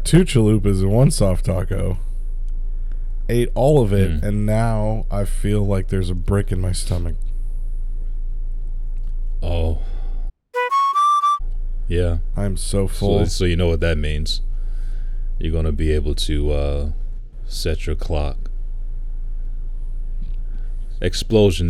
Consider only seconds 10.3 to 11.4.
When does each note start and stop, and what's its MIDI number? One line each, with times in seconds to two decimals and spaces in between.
10.54 10.68 71
10.70 10.94 85
10.94 11.22 86
11.22 11.34 86